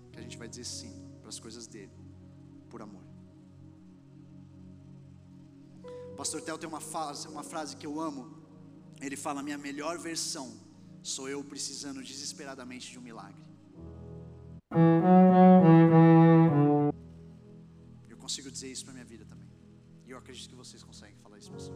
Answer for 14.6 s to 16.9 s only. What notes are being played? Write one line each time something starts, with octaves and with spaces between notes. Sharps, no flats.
E3
F#3
F#3
E3
E3
D3